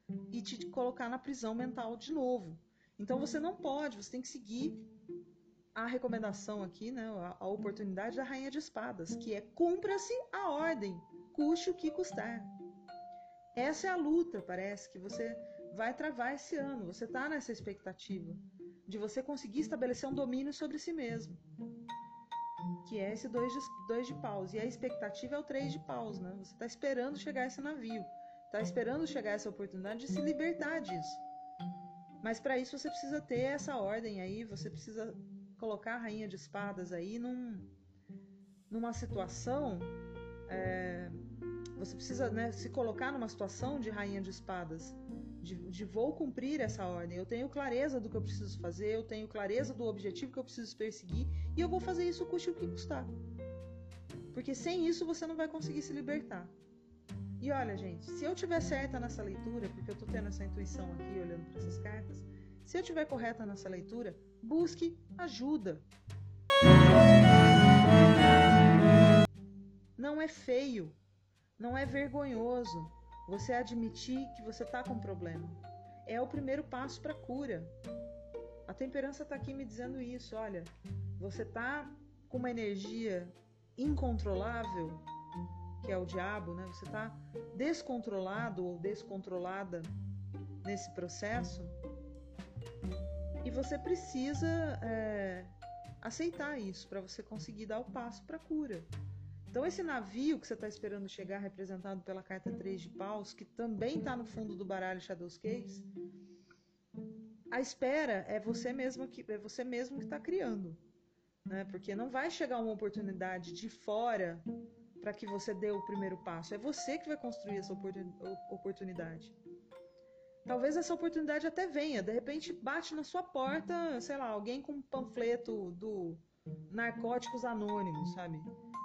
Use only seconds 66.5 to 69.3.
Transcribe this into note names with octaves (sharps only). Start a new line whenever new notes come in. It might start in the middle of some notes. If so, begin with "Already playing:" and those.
Already playing: C#5
E2 C#3 F#3 A3
B2 G#3 E5
F#2 E3 A3 F#5
F#2 C#3 G#3
G#2 E3 A3 E5
E2 D#3 A3 F#5
G#2 E3 A3
A2 E3 G#3 E5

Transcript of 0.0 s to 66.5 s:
e te colocar na prisão mental de novo. Então você não pode, você tem que seguir a recomendação aqui, né, a, oportunidade da rainha de espadas, que é cumpra-se a ordem, custe o que custar. Essa é a luta, parece que você vai travar esse ano. Você está nessa expectativa de você conseguir estabelecer um domínio sobre si mesmo. Que é esse dois de, dois de paus. E a expectativa é o três de paus, né? Você está esperando chegar esse navio. Está esperando chegar essa oportunidade de se libertar disso. Mas para isso você precisa ter essa ordem aí, você precisa colocar a rainha de espadas aí num, numa situação. É, você precisa né, se colocar numa situação de rainha de espadas de, de, vou cumprir essa ordem. Eu tenho clareza do que eu preciso fazer, eu tenho clareza do objetivo que eu preciso perseguir e eu vou fazer isso custe o que custar. Porque sem isso você não vai conseguir se libertar. E olha, gente, se eu tiver certa nessa leitura, porque eu tô tendo essa intuição aqui olhando para essas cartas, se eu tiver correta nessa leitura, busque ajuda.